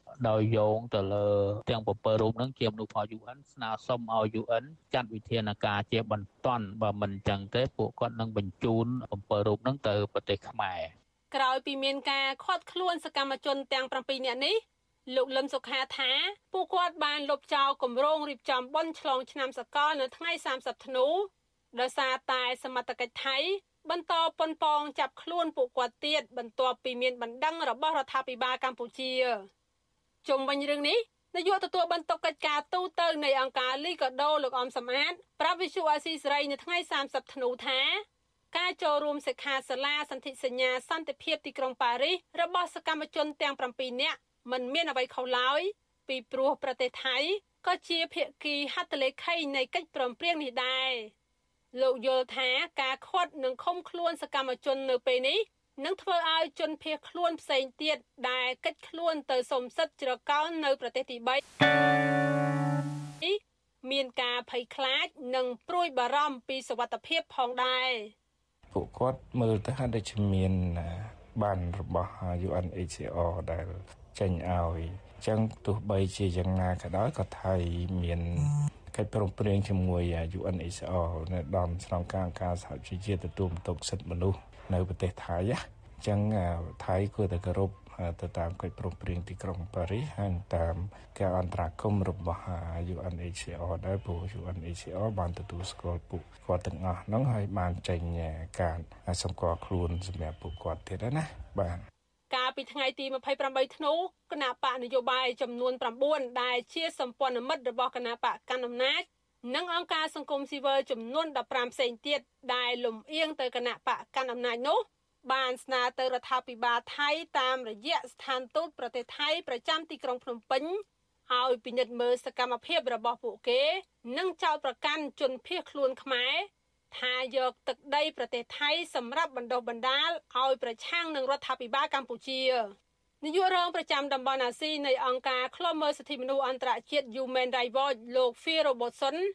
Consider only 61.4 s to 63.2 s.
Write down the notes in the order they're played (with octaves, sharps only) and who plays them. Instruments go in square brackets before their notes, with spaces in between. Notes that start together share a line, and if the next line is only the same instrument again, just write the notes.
[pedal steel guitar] D3 C#4 D5 F#5